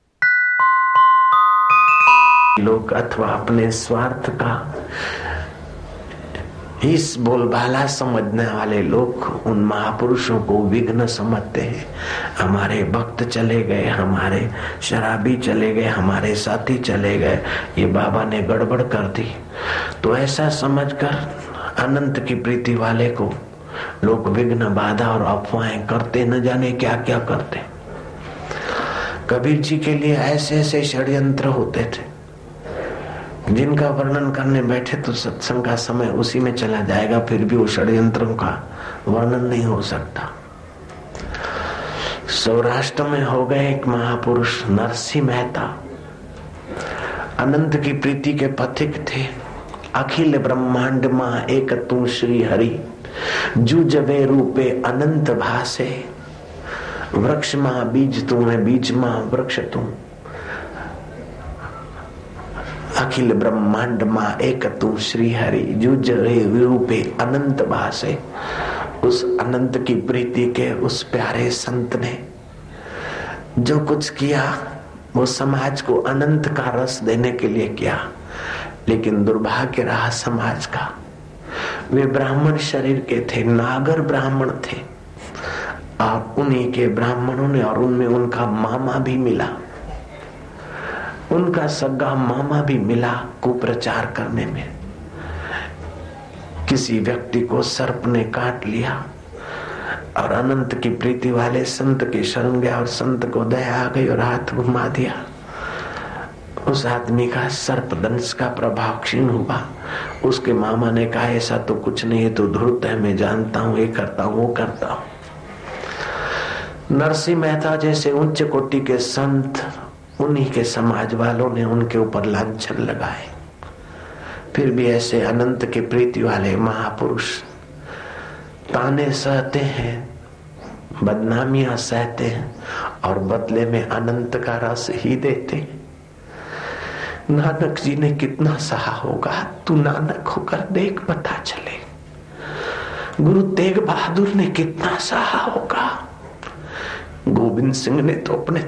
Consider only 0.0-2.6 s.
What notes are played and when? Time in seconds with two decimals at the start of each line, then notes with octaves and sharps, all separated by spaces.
0.22 F#6 B6
0.60 C6
0.96 C6
1.32 D#6
1.70 D#6 D#7
1.88 E7
2.00 D#7
2.07 B5 E7